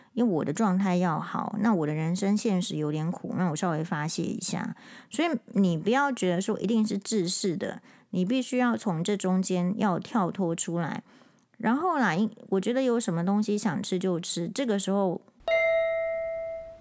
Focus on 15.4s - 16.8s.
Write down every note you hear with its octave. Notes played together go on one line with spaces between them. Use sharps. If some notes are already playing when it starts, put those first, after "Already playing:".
E5 C7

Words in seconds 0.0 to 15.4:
因为我的状态要好，那我的人生现实有点苦，那我稍微发泄一下。所以你不要觉得说一定是制式的，你必须要从这中间要跳脱出来。然后啦，我觉得有什么东西想吃就吃，这个时候